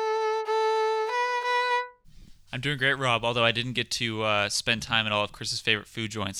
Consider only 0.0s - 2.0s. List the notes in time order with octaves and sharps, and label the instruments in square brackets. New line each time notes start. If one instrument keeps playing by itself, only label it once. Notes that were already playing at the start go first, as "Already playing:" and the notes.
Already playing: [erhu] A4
A4
B4
B4